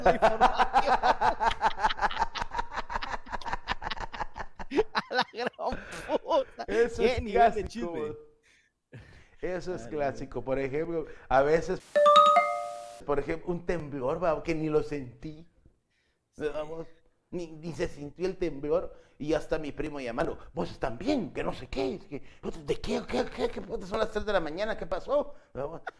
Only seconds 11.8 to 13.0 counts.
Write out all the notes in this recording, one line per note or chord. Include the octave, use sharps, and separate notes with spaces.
D5
D6
D#6
D#6
F5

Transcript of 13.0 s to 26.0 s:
por ejemplo, un temblor, va, que ni lo sentí. Vamos, ni, ni se sintió el temblor y ya está mi primo llamando. Vos están bien, que no sé qué. que- ¿De qué? ¿Qué? ¿Qué? ¿Qué puta son las 3 de la mañana? ¿Qué pasó? Vamos,